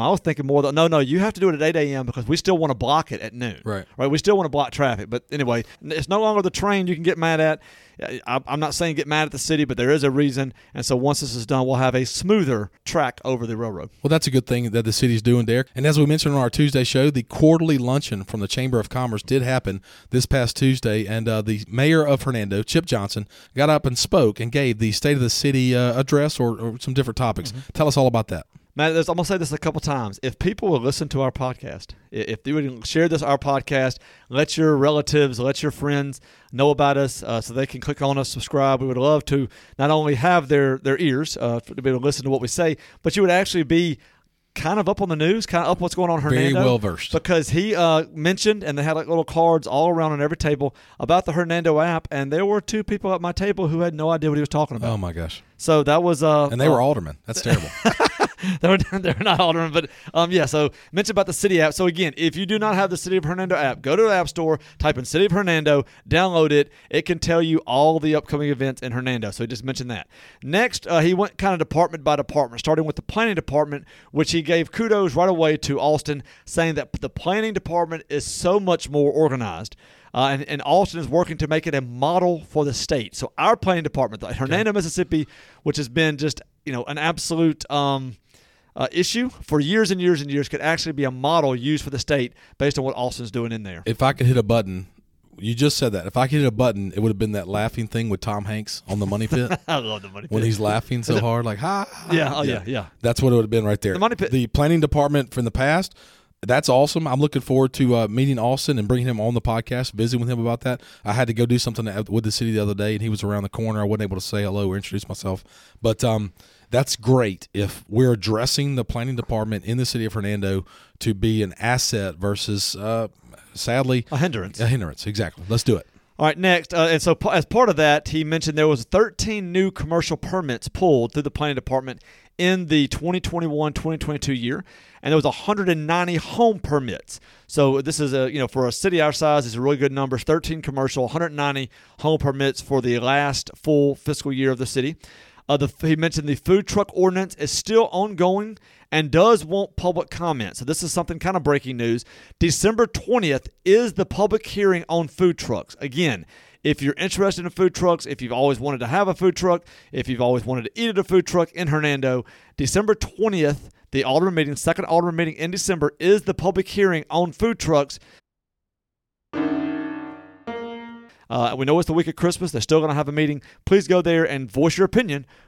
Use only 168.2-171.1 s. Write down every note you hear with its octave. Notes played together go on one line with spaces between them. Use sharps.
F#2 D#3 D4
A#3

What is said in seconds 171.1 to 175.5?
Uh, we know it's the week of Christmas. They're still going to have a meeting. Please go there and voice your opinion,